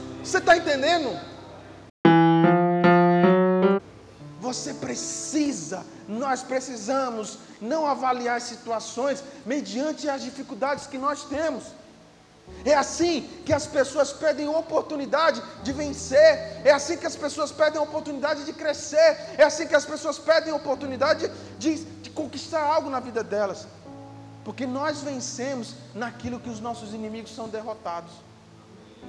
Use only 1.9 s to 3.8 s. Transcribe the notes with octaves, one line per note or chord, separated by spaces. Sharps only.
E3
F3
F3
F#3
G3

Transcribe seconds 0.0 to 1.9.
Você está entendendo?